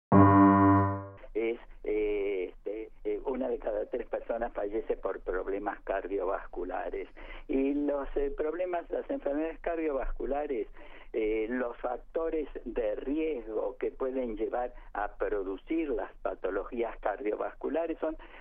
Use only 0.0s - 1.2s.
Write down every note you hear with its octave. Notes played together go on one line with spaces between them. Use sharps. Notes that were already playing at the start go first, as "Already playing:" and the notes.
G2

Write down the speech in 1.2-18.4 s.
es eh, este, una de cada tres personas fallece por problemas cardiovasculares. Y los problemas, las enfermedades cardiovasculares, los factores de riesgo que pueden llevar a producir las patologías cardiovasculares son